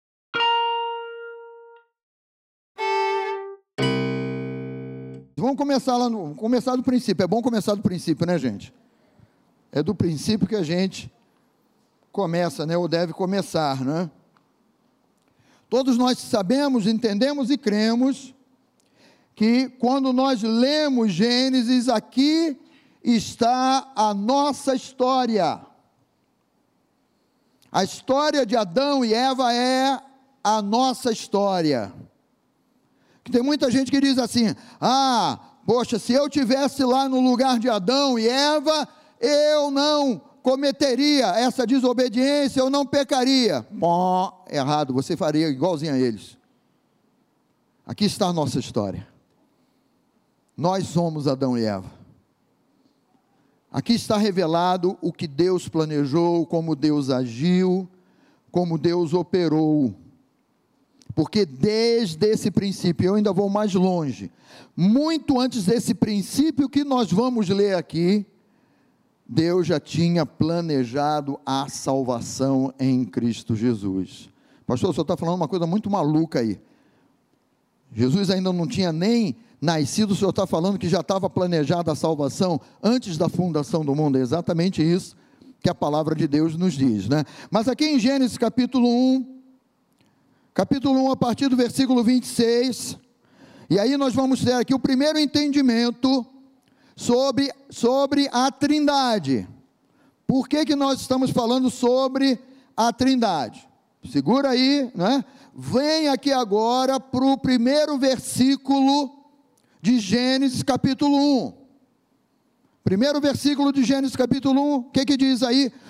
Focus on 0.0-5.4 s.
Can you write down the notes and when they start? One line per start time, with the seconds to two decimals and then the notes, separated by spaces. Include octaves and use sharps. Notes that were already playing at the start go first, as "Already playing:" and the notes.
0.36 A#4 A#5
2.79 G4 A4
3.79 C2 B5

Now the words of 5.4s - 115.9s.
vamos começar lá no, começar do princípio. É bom começar do princípio, né, gente? É do princípio que a gente começa, né, ou deve começar, né? Todos nós sabemos, entendemos e cremos que quando nós lemos Gênesis, aqui está a nossa história. A história de Adão e Eva é a nossa história. Tem muita gente que diz assim: ah, poxa, se eu tivesse lá no lugar de Adão e Eva, eu não cometeria essa desobediência, eu não pecaria. Bom, errado, você faria igualzinho a eles. Aqui está a nossa história. Nós somos Adão e Eva. Aqui está revelado o que Deus planejou, como Deus agiu, como Deus operou. Porque desde esse princípio, eu ainda vou mais longe, muito antes desse princípio que nós vamos ler aqui, Deus já tinha planejado a salvação em Cristo Jesus. Pastor, o senhor está falando uma coisa muito maluca aí. Jesus ainda não tinha nem nascido, o Senhor está falando que já estava planejada a salvação antes da fundação do mundo. É exatamente isso que a palavra de Deus nos diz, né? Mas aqui em Gênesis capítulo 1, capítulo 1, a partir do versículo 26, e aí nós vamos ter aqui o primeiro entendimento sobre, sobre a trindade. Por que, que nós estamos falando sobre a trindade? Segura aí, né? Vem aqui agora para o primeiro versículo de Gênesis capítulo 1. Primeiro versículo de Gênesis capítulo 1, o que, que diz aí?